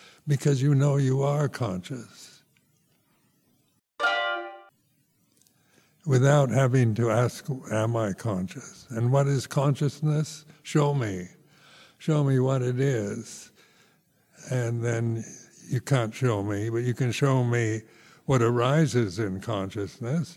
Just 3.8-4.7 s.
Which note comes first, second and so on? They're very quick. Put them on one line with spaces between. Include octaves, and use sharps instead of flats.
D5 F4 G4